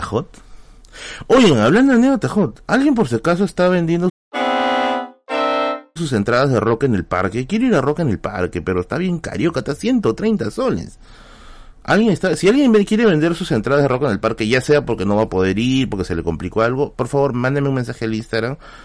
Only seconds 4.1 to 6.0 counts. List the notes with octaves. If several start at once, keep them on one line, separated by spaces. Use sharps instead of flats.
B3 C4 D4 E4 G#4
C4 D4 A#4 C5 E5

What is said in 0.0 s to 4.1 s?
hot. Oigan, hablando de anécdota hot, alguien por si acaso está vendiendo